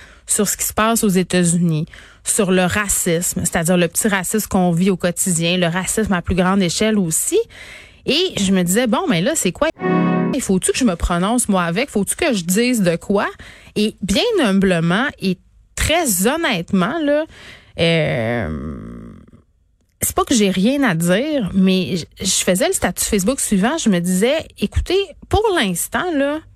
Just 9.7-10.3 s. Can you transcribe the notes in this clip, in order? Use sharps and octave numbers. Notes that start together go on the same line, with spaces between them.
C#3 F3 G#3 B3 D#4 F#4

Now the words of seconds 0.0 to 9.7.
sur ce qui se passe aux États-Unis, sur le racisme, c'est-à-dire le petit racisme qu'on vit au quotidien, le racisme à plus grande échelle aussi. Et je me disais, bon, mais là, c'est quoi?